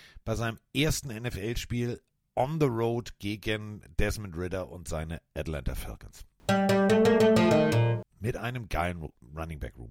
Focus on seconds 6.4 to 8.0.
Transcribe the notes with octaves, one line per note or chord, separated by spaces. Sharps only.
G3
G3
A3
A#3
A3
F3
D#3
A#2